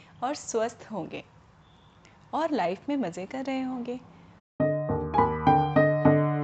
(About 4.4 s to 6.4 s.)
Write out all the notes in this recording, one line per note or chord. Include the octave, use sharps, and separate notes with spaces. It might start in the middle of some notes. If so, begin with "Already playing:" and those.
D3 D#5
D#2
G#5
D#2 B5
D3 G5
D3 D#5
D3 D#5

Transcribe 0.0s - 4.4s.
और स्वस्थ होंगे और लाइफ में मज़े कर रहे होंगे।